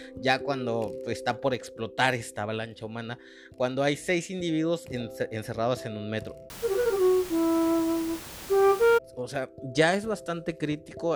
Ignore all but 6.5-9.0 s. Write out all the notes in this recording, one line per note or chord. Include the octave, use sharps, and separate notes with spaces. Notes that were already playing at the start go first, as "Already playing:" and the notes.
A#4
G4
B4
A#4
G4
F#4
E4
G4
A#4